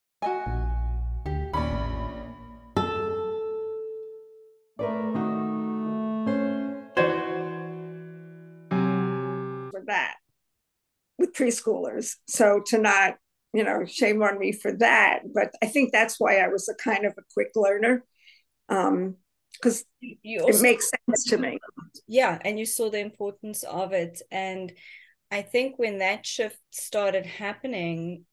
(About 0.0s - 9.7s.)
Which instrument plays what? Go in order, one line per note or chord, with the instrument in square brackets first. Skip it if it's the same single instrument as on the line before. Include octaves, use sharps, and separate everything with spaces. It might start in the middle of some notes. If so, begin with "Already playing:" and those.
[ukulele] F#4 D#5 G#5
[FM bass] A#1
[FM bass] D2 [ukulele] G4
[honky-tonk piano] A#1 B5 [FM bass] D#2 [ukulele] C#4 D5
[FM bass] A1
[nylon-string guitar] A4
[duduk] A3 [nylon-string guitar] A#4 B4 D5
[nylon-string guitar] D#3 D#4 F#4
C#4 C5
[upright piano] E3 D5 G#6 [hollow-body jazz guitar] F#4 C5
[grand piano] C3 [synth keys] F#3 G#5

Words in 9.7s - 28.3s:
with that with preschoolers. So to not, you know, shame on me for that. But I think that's why I was a kind of a quick learner. Um, because it makes sense to me. Yeah, and you saw the importance of it. And I think when that shift started happening,